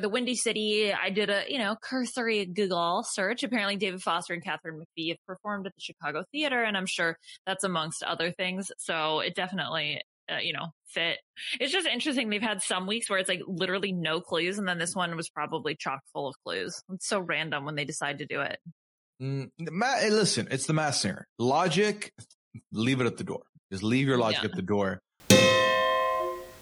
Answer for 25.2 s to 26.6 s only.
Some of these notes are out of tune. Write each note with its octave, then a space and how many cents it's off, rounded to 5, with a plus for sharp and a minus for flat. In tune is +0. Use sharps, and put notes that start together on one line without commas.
F4 +45 C5 -5 D#5 +45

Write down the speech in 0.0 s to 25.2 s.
The Windy City, I did a, you know, cursory Google search. Apparently David Foster and Katharine McPhee have performed at the Chicago Theater, and I'm sure that's amongst other things. So it definitely, uh, you know, fit. It's just interesting. They've had some weeks where it's like literally no clues, and then this one was probably chock full of clues. It's so random when they decide to do it. Mm, Ma- listen, it's the mass singer. Logic, leave it at the door. Just leave your logic Yeah. at the door.